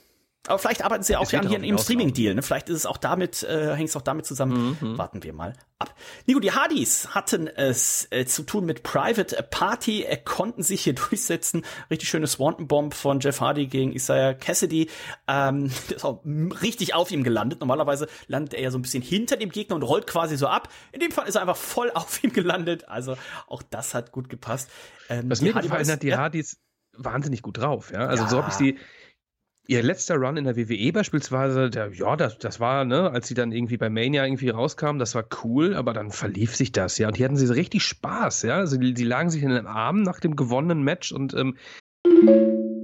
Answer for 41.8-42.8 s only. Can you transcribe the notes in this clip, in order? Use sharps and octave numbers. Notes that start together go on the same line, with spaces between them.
F4
E4
F4
A3
C#5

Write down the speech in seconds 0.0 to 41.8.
Aber vielleicht arbeiten sie auch ja hier im Streaming-Deal. Ne? Vielleicht ist es auch damit, äh, hängt es auch damit zusammen. Mhm. Warten wir mal ab. Nico, die Hardys hatten es äh, zu tun mit Private Party, äh, konnten sich hier durchsetzen. Richtig schöne Swanton Bomb von Jeff Hardy gegen Isaiah Cassidy. Ähm, ist auch richtig auf ihm gelandet. Normalerweise landet er ja so ein bisschen hinter dem Gegner und rollt quasi so ab. In dem Fall ist er einfach voll auf ihm gelandet. Also auch das hat gut gepasst. Ähm, Was mir gefallen hat, die ja? Hardys wahnsinnig gut drauf. Ja, also ja. so habe ich sie Ihr letzter Run in der WWE beispielsweise, der, ja, das, das war, ne, als sie dann irgendwie bei Mania irgendwie rauskamen, das war cool, aber dann verlief sich das, ja. Und hier hatten sie richtig Spaß, ja. Also die, die lagen sich in den Armen nach dem gewonnenen Match und ähm,